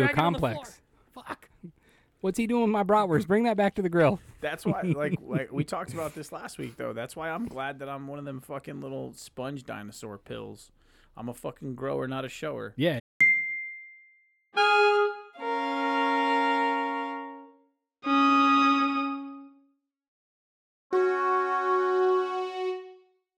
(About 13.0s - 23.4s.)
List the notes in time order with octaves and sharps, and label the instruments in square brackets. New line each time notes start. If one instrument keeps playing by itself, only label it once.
[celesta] C7
[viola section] G#4 [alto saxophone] G#5 [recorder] F6
[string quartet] C#4 A#4 F5
[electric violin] C#4 D#6
[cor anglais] C#4 [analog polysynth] F#4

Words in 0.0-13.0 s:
you a drag it on the complex. Fuck. What's he doing with my bratwurst? Bring that back to the grill. That's why, like, like we talked about this last week, though. That's why I'm glad that I'm one of them fucking little sponge dinosaur pills. I'm a fucking grower, not a shower. Yeah,